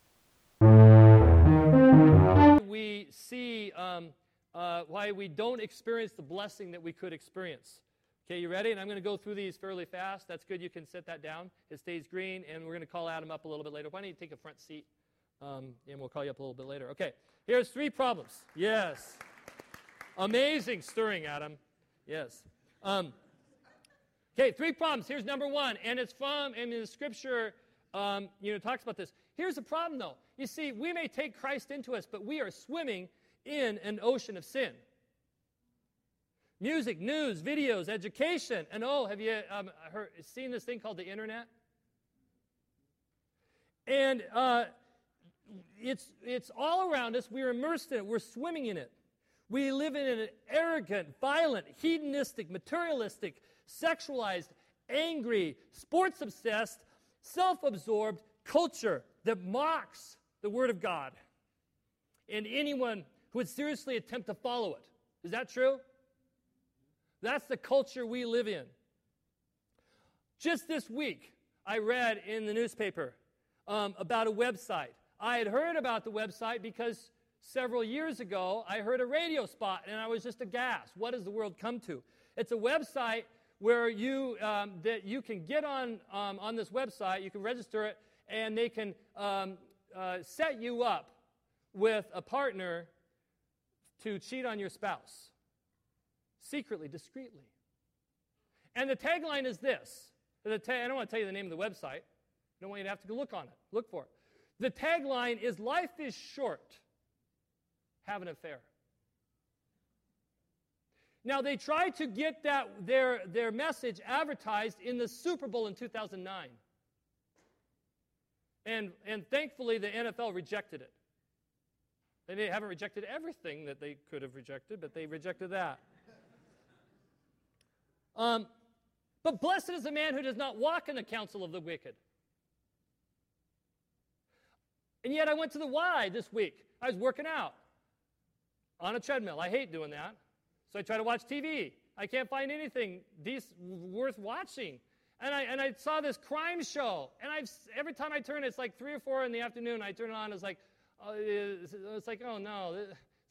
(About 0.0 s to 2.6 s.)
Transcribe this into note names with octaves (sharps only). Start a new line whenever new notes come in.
A2
E2
D#3
C4
D#3
F#2
D4